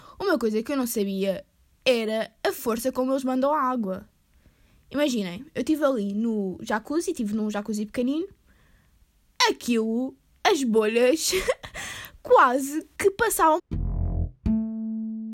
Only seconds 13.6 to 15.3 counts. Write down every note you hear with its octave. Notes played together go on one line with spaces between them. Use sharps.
F1 E2
A3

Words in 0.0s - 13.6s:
uma coisa que eu não sabia era a força como eles mandam a água. Imaginem, eu estive ali no jacuzzi, estive num jacuzzi pequenino, aquilo, as bolhas, quase que passavam